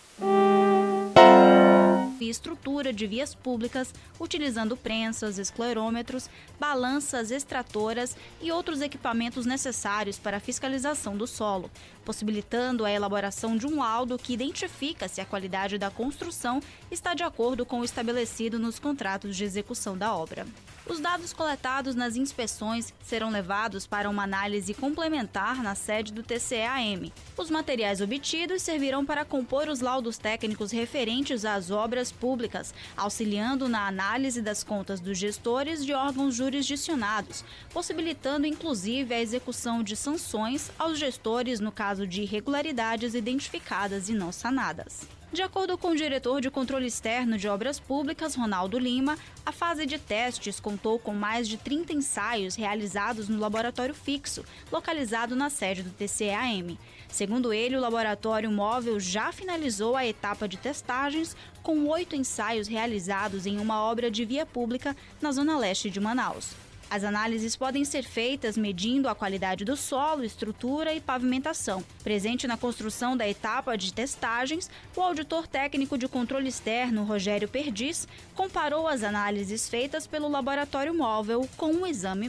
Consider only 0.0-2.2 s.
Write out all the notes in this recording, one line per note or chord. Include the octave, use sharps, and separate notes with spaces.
G#3 G4
F2 G3 C4 F4 C5 E5 F#5 A#5